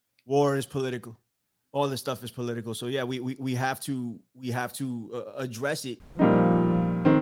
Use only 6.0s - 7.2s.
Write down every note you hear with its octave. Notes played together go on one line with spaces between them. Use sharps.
A#2 F3 G3 D#4
D#3 C4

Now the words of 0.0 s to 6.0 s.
War is political. All this stuff is political. So yeah, we we, we have to we have to uh, address it.